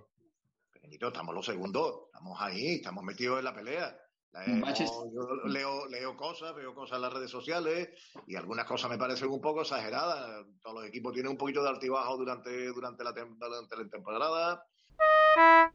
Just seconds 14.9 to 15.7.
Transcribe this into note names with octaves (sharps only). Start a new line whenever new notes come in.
D#5
E4